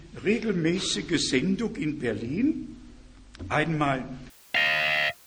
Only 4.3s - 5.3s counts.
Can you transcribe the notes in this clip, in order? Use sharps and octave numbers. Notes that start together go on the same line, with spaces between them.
D#5 F5